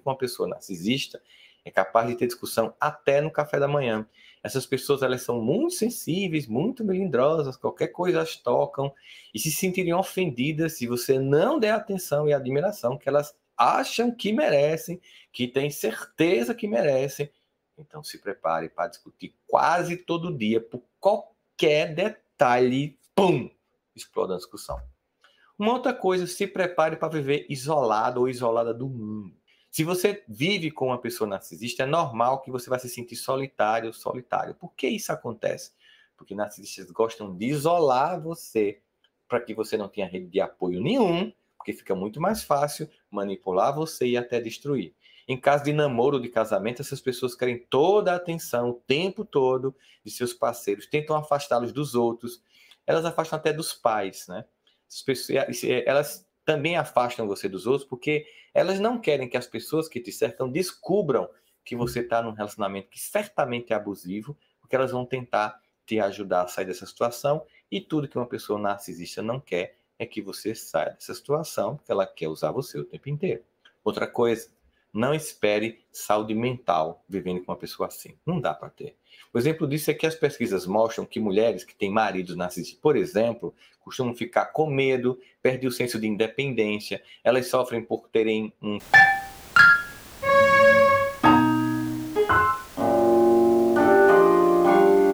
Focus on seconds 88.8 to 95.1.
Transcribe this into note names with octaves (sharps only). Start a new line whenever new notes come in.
G5 A6
F6 G#6
C#5
B2 D#4 A#5 G#6
G#4
C6 E6 F#6
F#2 A#2
D4 G4 A4
F3 G#4 D5 D#5
G3 D4 F5 C#6